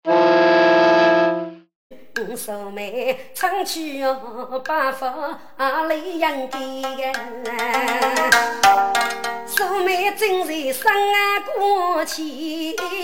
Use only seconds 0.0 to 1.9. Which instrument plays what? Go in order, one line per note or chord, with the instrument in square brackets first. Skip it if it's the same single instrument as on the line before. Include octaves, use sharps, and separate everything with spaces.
[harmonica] F3 E4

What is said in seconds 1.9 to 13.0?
五嫂妹唱曲哦，八方来迎接。嫂妹正在生啊过气，